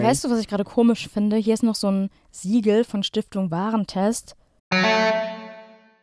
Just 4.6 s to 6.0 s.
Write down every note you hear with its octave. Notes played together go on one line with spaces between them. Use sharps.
F#3
A3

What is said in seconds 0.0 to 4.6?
Aber weißt du, was ich gerade komisch finde? Hier ist noch so ein Siegel von Stiftung Warentest